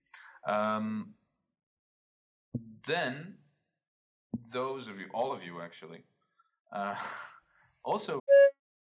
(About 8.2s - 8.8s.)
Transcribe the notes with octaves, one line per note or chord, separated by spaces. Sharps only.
C#5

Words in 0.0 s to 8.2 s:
Um, then, those of you, all of you actually, uh, also